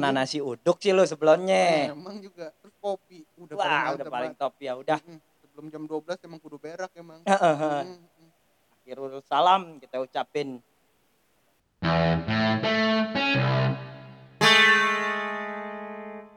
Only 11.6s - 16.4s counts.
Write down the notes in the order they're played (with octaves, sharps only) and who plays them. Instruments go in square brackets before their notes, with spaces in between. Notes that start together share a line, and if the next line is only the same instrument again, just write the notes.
[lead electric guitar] E2
A2
A3
C#4
C2
[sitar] G#3 A3